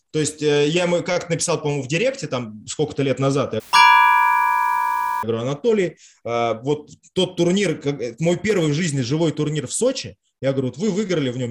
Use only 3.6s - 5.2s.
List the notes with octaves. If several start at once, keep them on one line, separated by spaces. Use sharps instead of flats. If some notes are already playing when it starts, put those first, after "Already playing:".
A#5 B5 D6 F#6 G#6 D7